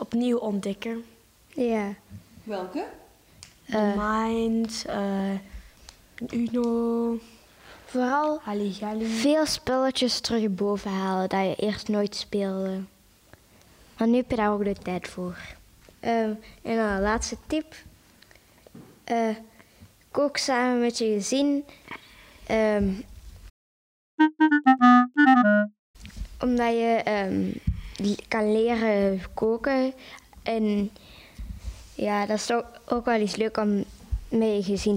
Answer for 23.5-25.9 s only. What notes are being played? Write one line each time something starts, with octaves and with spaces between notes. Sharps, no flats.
D#4
D#4
D4
C4
B3
D4
C4
B3
G#3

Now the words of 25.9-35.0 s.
omdat je um, kan leren koken. En ja, dat is ook, ook wel eens leuk om met je gezin